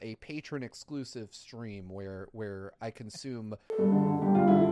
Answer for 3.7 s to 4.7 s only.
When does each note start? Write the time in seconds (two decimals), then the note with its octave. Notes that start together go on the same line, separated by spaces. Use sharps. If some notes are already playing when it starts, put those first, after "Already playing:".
Already playing: A4
3.78 G2
3.92 D3
4.07 D3
4.22 G2 G4
4.35 G2 F4
4.48 D3 E4